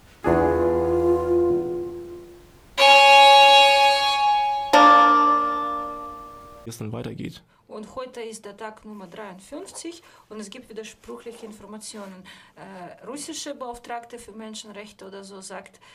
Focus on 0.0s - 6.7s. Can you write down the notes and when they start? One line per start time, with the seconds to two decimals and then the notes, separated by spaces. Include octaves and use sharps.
0.24 E2 D4 F4 G#4
2.78 C#5 G#5
4.73 A#3 D4